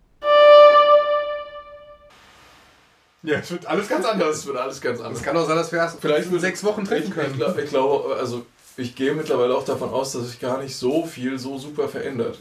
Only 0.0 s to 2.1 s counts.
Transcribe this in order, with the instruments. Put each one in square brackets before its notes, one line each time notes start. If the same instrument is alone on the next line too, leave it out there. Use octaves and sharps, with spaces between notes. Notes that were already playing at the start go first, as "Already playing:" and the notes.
[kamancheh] D5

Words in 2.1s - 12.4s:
Ja, es wird alles ganz anders. wird alles ganz anders. Es kann auch sein, dass wir erst Vielleicht in sechs Wochen treffen Ich, können. ich, glaub- ich glaube, also ich gehe mittlerweile auch davon aus, dass sich gar nicht so viel so super verändert.